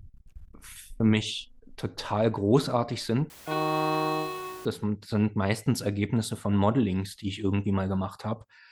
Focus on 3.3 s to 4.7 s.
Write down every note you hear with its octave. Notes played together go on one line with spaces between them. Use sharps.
D#3 F#4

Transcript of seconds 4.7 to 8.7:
Das sind meistens Ergebnisse von Modelings, die ich irgendwie mal gemacht habe